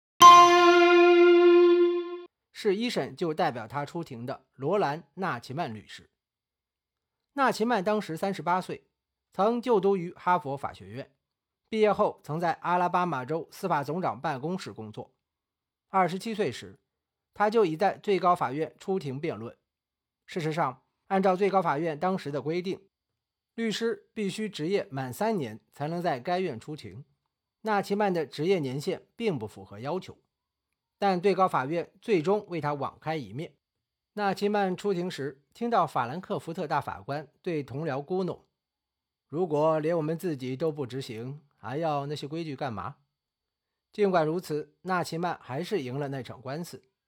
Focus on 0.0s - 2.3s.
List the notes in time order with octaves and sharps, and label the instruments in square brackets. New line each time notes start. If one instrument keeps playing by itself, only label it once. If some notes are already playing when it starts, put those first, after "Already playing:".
[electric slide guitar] F4 [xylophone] C6